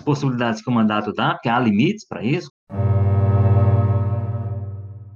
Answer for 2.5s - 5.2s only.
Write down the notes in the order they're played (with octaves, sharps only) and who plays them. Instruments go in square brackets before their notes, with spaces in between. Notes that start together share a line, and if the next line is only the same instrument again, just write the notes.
[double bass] G2 A#2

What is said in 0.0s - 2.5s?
possibilidades que o mandato dá, porque há limites para isso,